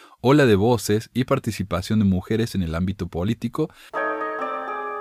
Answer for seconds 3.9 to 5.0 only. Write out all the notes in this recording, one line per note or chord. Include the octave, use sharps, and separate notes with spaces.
A3 D#4 C#5 G5
D#5
C4 D5
G#4